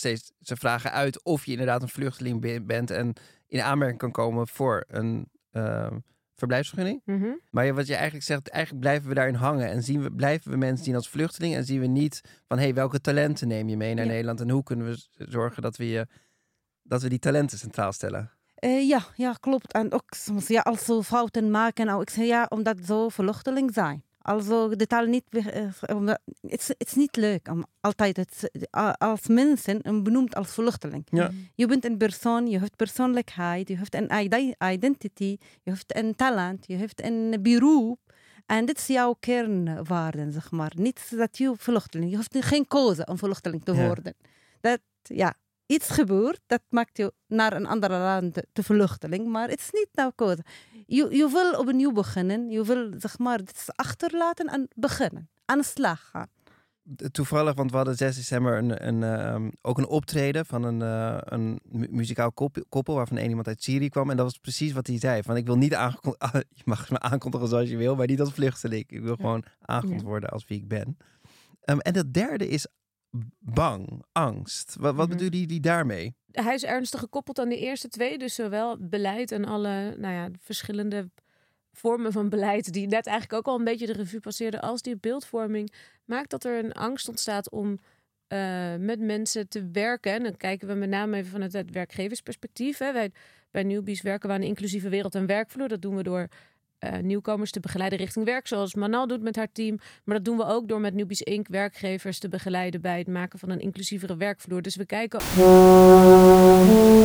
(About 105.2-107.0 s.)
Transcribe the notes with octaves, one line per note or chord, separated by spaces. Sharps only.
F#3
A3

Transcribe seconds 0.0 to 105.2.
steeds, ze vragen uit of je inderdaad een vluchteling bent en in aanmerking kan komen voor een uh, verblijfsvergunning. Mm -hmm. Maar wat je eigenlijk zegt, eigenlijk blijven we daarin hangen en zien we, blijven we mensen zien als vluchteling en zien we niet van, hé, hey, welke talenten neem je mee naar ja. Nederland en hoe kunnen we zorgen dat we, je, dat we die talenten centraal stellen? Uh, ja, ja, klopt. En ook soms, ja, als ze fouten maken, nou, ik zeg ja, omdat ze vluchteling zijn. Also de taal niet, het is, het is niet leuk om altijd het, als mensen benoemd als vluchteling. Ja. Je bent een persoon, je hebt persoonlijkheid, je hebt een identity, je hebt een talent, je hebt een beroep. En dit is jouw kernwaarden, zeg maar. Niet dat je vluchteling, je hebt geen keuze om vluchteling te worden. Ja. Dat, ja, iets gebeurt, dat maakt je naar een andere land te vluchteling, maar het is niet nou. Je, je wil opnieuw beginnen, je wil zeg maar dit achterlaten en beginnen, aan de slag gaan. Toevallig, want we hadden 6 december een, een, uh, ook een optreden van een, uh, een muzikaal koppel waarvan één iemand uit Syrië kwam. En dat was precies wat hij zei. Van ik wil niet aangekondigd, je mag me aankondigen zoals je wil, maar niet als vluchteling. Ik wil gewoon aangekondigd worden als wie ik ben. Um, en dat derde is bang, angst. Wat, wat mm -hmm. bedoelen jullie daarmee? Hij is ernstig gekoppeld aan de eerste twee. Dus zowel beleid en alle nou ja, verschillende vormen van beleid... die net eigenlijk ook al een beetje de revue passeerden... als die beeldvorming maakt dat er een angst ontstaat om... Uh, met mensen te werken. En dan kijken we met name even vanuit het werkgeversperspectief. Hè. Wij, bij Newbies werken we aan een inclusieve wereld en werkvloer. Dat doen we door eh, nieuwkomers te begeleiden richting werk, zoals Manal doet met haar team. Maar dat doen we ook door met Newbies Inc. werkgevers te begeleiden bij het maken van een inclusievere werkvloer. Dus we kijken